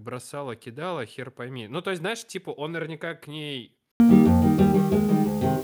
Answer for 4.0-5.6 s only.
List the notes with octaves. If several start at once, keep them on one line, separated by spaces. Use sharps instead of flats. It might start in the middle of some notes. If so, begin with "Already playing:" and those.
Already playing: A#3
D#3 G3
F2
D#3 G3
D#2 G3
D#3 G3
D#2 G#3
D#3 G3
D2
C3 D#3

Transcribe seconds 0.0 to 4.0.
бросало, кидало, хер пойми. Ну, то есть, знаешь, типа, он наверняка к ней